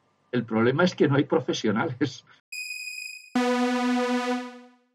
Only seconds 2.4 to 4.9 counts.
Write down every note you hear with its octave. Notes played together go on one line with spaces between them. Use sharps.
D#7
B3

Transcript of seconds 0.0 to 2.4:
El problema es que no hay profesionales.